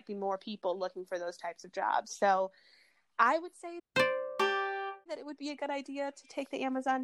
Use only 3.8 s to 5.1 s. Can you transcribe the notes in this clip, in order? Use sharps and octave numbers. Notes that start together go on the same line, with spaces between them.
C5 D5
G4 A5 D6